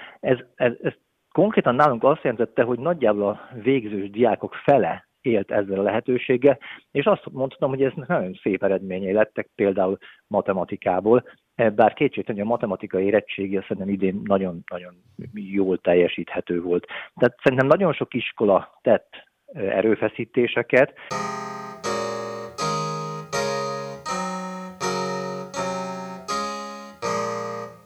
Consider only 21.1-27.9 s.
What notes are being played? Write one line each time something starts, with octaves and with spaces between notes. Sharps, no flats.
C3 F3 G#3
A#2 G#3 C#4 F#4
D#3 G#3 C#4 F4 G#4
C#3 G#3 C#4 F4 A#4
F#3 C4 D#4
C#3 F#3 C#4 F#4 A#4
C3 F#3 C#4
G#3 C#4 F4 G#4
A#2 F3 G#3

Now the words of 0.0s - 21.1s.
Ez, ez, ez konkrétan nálunk azt jelentette, hogy nagyjából a végzős diákok fele élt ezzel a lehetőséggel, és azt mondtam, hogy ez nagyon szép eredményei lettek például matematikából, bár kétségtelen, hogy a matematika érettségi szerintem idén nagyon-nagyon jól teljesíthető volt. Tehát szerintem nagyon sok iskola tett erőfeszítéseket,